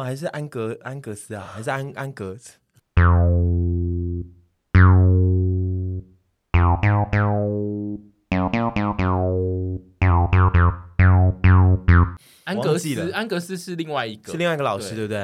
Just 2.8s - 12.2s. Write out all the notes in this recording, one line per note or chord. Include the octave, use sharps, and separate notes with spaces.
F2
F#2
F2
G#2
G#2
F#2
A#2
G#2
F#2
F#2
F2
F#2
F2
F#2
F#2
F2